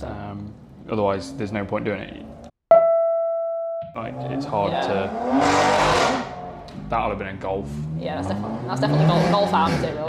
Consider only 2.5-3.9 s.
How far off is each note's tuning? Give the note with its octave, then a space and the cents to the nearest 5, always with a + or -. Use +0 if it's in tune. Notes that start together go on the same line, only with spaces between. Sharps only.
E5 +15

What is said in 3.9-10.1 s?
Like it's hard Yeah. to. That'll have been a golf. yeah, that's definitely, that's definitely golf, Golf R material.